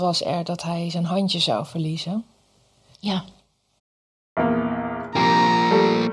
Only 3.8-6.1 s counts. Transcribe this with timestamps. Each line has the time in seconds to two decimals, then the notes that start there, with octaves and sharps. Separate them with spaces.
4.37 A#1 E2 A#3
5.15 C2 F3 A#3 G4 A#5
5.71 G3 A3 A4